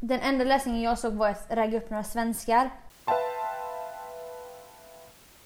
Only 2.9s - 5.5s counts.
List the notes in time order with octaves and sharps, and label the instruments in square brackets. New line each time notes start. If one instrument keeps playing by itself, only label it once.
[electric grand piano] B4 E5 F5 G5 A5 C6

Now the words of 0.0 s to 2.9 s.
Den enda lösningen jag såg var att ragga upp några svenskar.